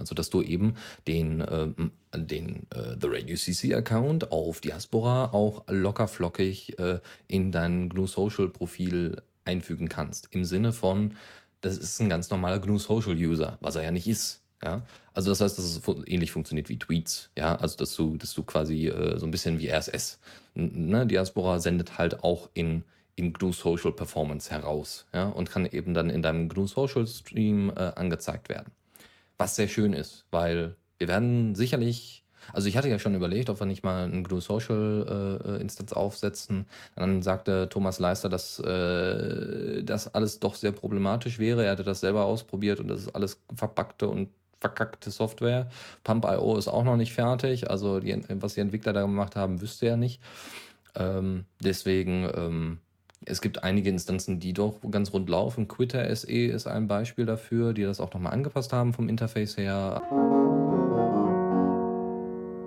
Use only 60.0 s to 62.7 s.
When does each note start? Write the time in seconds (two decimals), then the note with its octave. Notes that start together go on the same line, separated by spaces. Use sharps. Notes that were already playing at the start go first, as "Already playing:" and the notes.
Already playing: F4
60.11 C#3
60.17 A#3
60.31 C#3
60.44 D#3
60.50 C#3
60.66 C#3
60.70 C3 F#3
60.91 A#2
60.97 F4
61.11 G#2
61.25 F#3
61.50 F#2 A#3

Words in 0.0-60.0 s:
Also dass du eben den, äh, den äh, The Radio CC Account auf Diaspora auch locker flockig äh, in dein GNU Social Profil einfügen kannst. Im Sinne von, das ist ein ganz normaler GNU Social User, was er ja nicht ist. Ja, also das heißt, dass es ähnlich funktioniert wie Tweets. Ja, also dass du, dass du quasi äh, so ein bisschen wie RSS. Ne? Diaspora sendet halt auch in in GNU Social Performance heraus ja, und kann eben dann in deinem GNU Social Stream äh, angezeigt werden. Was sehr schön ist, weil wir werden sicherlich, also ich hatte ja schon überlegt, ob wir nicht mal ein GNU Social äh, Instanz aufsetzen. Dann sagte Thomas Leister, dass äh, das alles doch sehr problematisch wäre. Er hatte das selber ausprobiert und das ist alles verpackte und verkackte Software. Pump.io ist auch noch nicht fertig. Also die, was die Entwickler da gemacht haben, wüsste er nicht. Ähm, deswegen ähm, es gibt einige Instanzen, die doch ganz rund laufen. Quitter SE ist ein Beispiel dafür, die das auch nochmal angepasst haben vom Interface her